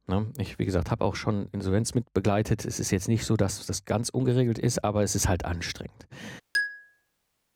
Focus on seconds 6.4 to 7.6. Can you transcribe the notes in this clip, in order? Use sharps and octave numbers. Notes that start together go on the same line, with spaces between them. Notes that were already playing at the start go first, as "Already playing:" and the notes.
G#6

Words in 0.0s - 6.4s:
Ne? Ich, wie gesagt, habe auch schon Insolvenz mit begleitet. Es ist jetzt nicht so, dass das ganz ungeregelt ist, aber es ist halt anstrengend.